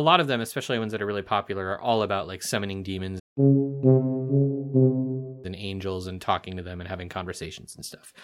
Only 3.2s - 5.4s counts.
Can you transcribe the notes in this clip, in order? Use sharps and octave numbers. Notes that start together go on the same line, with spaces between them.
C#3
C3
C#3
C3